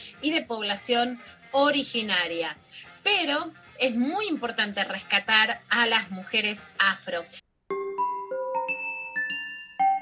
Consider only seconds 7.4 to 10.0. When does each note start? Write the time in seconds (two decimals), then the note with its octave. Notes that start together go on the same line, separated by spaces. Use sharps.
7.70 G4
7.98 B5
8.31 C5
8.55 A#5
8.69 E7
9.16 A6
9.30 F7
9.80 G5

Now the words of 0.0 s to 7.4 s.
y de población originaria. Pero es muy importante rescatar a las mujeres afro.